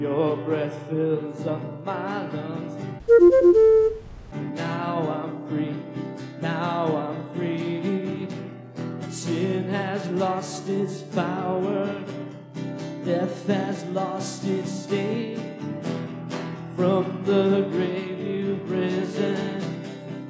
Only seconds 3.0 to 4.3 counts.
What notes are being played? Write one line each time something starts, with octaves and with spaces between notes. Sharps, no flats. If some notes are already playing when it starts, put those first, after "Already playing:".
A#4
F4
C5
F4
A4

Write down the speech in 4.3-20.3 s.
now I'm free, now I'm free. Sin has lost its power, death has lost its sting. From the grave you've risen,